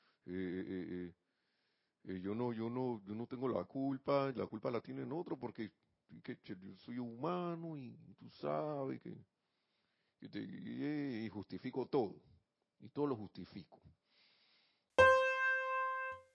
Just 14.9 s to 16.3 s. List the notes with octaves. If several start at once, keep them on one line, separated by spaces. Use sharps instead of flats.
C5